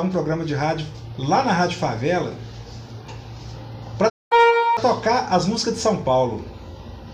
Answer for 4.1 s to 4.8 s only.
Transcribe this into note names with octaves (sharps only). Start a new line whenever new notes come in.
A#4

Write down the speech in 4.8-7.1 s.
tocar as músicas de São Paulo